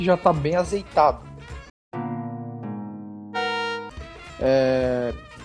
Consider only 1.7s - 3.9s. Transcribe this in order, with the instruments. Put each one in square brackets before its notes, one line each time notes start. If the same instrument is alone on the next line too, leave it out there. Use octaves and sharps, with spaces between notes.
[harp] A#2 D3 B3
G#2
[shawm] A#4 [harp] B4 F#5 A#5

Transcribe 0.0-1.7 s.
já está bem azeitado.